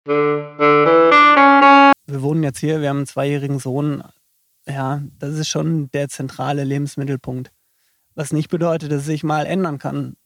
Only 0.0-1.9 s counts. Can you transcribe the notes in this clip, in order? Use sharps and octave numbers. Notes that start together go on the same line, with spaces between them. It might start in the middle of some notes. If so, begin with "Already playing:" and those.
D3
D3
E3
D4
C#4
C#4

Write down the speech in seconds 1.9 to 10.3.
Wir wohnen jetzt hier, wir haben einen zweijährigen Sohn. Ja, das ist schon der zentrale Lebensmittelpunkt. Was nicht bedeutet, dass es sich mal ändern kann.